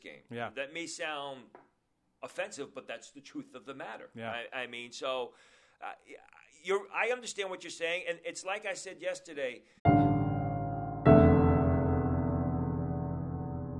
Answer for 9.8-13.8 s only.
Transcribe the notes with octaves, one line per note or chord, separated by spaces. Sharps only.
A1 G2 D3 F5
F1 E2 D3 A3 E5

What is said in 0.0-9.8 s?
game. Yeah, that may sound offensive, but that's the truth of the matter. Yeah, I, I mean, so uh, I understand what you're saying, and it's like I said yesterday.